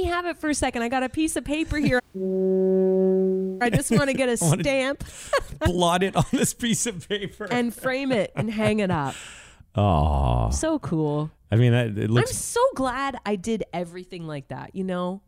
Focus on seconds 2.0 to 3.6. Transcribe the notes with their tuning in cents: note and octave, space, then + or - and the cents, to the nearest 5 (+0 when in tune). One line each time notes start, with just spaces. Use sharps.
F#3 +35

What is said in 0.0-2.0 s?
have it for a second. I got a piece of paper here.